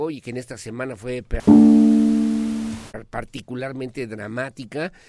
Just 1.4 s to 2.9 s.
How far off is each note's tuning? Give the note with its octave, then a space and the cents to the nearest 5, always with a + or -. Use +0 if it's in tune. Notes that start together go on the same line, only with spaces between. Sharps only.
A3 +30 D4 -5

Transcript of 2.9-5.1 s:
particularmente dramática